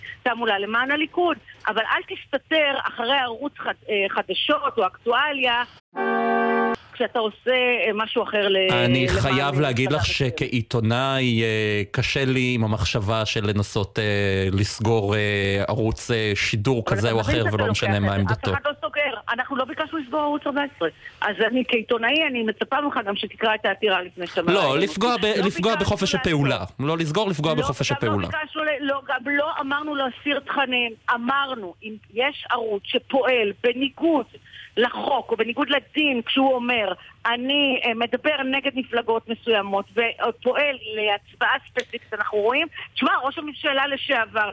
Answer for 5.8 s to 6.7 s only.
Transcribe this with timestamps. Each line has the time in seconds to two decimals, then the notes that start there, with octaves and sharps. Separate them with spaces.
5.94 F3 A#3 C#4 G4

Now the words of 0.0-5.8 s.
תעמולה למען הליכוד. אבל אל תסתתר אחרי ערוץ אה, חדשות או אקטואליה